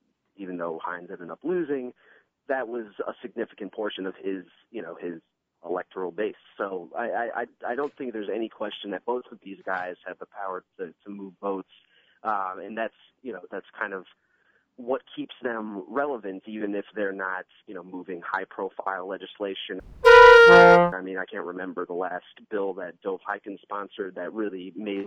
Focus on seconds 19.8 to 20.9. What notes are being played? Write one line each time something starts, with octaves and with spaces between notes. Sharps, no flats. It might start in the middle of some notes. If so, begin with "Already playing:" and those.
A#4 B4
F3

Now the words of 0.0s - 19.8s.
even though Hynes ended up losing, that was a significant portion of his you know his electoral base. So I, I, I don't think there's any question that both of these guys have the power to, to move votes. Um, and that's, you know, that's kind of what keeps them relevant, even if they're not, you know, moving high profile legislation.